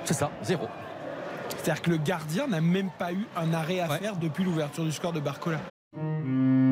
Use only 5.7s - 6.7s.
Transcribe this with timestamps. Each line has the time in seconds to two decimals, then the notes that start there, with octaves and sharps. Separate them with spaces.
5.94 D#3
6.23 C3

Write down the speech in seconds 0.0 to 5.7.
C'est ça, zéro. C'est-à-dire que le gardien n'a même pas eu un arrêt à Ouais. faire depuis l'ouverture du score de Barcola.